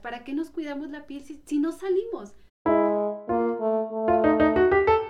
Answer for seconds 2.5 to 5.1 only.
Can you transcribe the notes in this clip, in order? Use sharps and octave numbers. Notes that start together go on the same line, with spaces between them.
G#3 E4
A#3 F4
A3
A3
F4
D#4
D#4
F#4
G4
A4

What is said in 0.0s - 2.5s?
¿Para qué nos cuidamos la piel si, si no salimos?